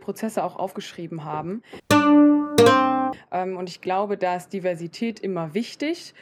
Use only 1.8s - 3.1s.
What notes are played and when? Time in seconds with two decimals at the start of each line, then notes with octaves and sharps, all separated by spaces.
1.91 D4
2.58 A#3
2.66 C4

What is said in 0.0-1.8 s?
Prozesse auch aufgeschrieben haben.